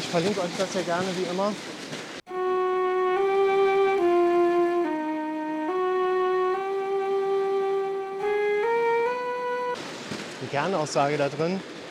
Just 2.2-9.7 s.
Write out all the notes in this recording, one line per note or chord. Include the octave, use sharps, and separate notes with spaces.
F#4
G4
F4
D#4
F#4
G4
G#4
A#4
B4